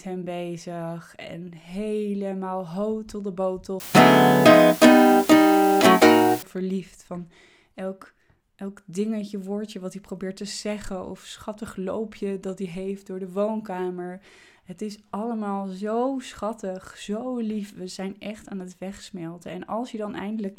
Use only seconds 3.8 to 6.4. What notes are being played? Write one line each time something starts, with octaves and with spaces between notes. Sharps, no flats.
D3 F#3 G#3 A3 B3 C#4
F3 G#3 B3 D#4 E5
G3 B3 D#4
G3 D#4
F#3 A3 C#4 E4
A#2 D#4 F#4 A#4 F#5 B5